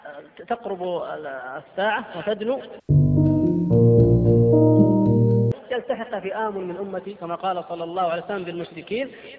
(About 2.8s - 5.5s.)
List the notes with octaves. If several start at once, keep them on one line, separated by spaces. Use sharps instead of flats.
G1
D#4
F3
A#2
A#1
A#2
D#4
G3
A#2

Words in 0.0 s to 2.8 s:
تقرب الساعة وتدنو